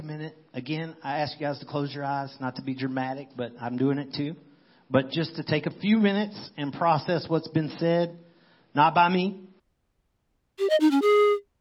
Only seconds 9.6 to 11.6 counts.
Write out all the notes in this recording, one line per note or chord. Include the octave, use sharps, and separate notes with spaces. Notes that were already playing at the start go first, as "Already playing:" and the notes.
G4
D#5
D#4
C#4
G#4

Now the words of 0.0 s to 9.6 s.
a minute. Again, I ask you guys to close your eyes, not to be dramatic, but I'm doing it too. But just to take a few minutes and process what's been said, not by me,